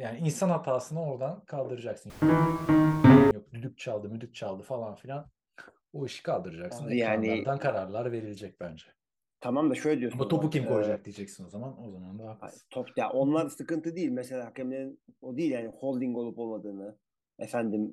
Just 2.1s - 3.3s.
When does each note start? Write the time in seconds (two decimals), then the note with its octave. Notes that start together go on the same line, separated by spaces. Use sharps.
2.22 D#3
2.28 E3
2.69 D#3
3.04 C3
3.10 C#3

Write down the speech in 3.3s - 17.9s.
Yok düdük çaldı, müdük çaldı falan filan. O işi kaldıracaksın. Yani- kararlar verilecek bence. Tamam da şöyle diyorsun. Ama topu kim koyacak diyeceksin o zaman. O zaman da haklısın. Top ya onlar sıkıntı değil. Mesela hakemlerin o değil yani holding olup olmadığını efendim